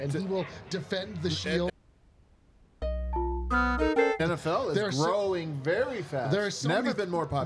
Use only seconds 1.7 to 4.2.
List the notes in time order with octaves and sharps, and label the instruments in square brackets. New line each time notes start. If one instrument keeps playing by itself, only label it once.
[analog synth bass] B1 [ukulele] D#5
[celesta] F4 A5
[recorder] B3 [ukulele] C5 [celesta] D#6 F6
[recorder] D#4 [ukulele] A4 D#5 [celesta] A#4
[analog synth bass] C#4 [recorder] A4 [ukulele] A#4 C5 D5 [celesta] G5 C7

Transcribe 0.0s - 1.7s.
And he will defend the shield.